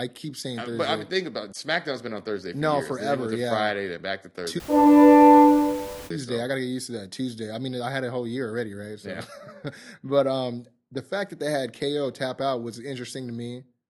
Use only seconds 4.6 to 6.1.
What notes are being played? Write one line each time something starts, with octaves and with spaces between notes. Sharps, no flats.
D4 B4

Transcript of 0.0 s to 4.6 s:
I keep saying Thursday. But I mean, thinking about it. SmackDown's been on Thursday for No, years. Forever, yeah. Friday, then back to Thursday.